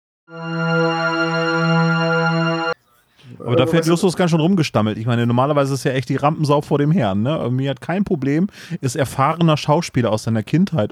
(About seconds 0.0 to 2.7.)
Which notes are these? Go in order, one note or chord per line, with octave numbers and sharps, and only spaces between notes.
E3 F6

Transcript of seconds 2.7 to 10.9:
Aber dafür hat weißt du- Justus ganz schön rumgestammelt. Ich meine, normalerweise ist ja echt die Rampensau vor dem Herrn. Ne? Irgendwie hat kein Problem, ist erfahrener Schauspieler aus seiner Kindheit.